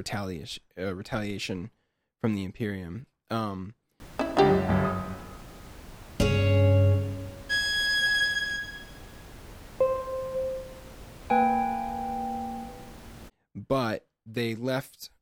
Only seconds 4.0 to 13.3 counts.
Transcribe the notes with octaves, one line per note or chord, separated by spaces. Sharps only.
C#4 E4
C#2 D3 F4 G4 F#5
F#2
G1 F#2
D#6
G2 C#3 C#4 G#4 C#5
G#6
C5
A#3 B4 G5 G#5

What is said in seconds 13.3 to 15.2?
but they left